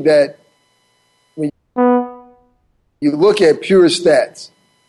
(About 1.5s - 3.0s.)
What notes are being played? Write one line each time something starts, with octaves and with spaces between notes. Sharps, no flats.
B3